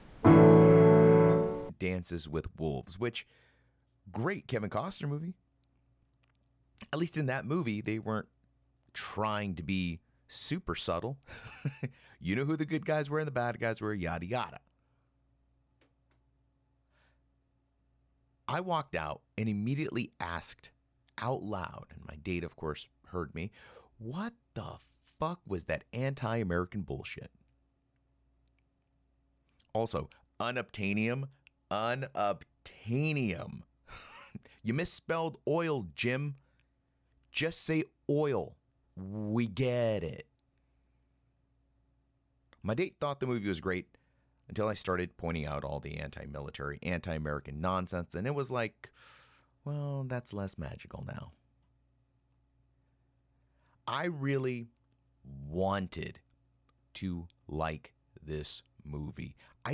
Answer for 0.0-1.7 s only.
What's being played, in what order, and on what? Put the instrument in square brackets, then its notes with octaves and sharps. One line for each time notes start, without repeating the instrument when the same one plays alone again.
[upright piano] A2 D3 E3 [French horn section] F#3 A3 A4